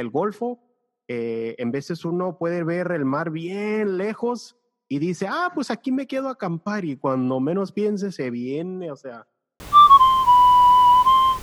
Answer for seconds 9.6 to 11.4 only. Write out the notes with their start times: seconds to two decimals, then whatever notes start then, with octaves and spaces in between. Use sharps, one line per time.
9.73 D6
9.88 C#6
9.99 C6
10.25 B5
11.04 C6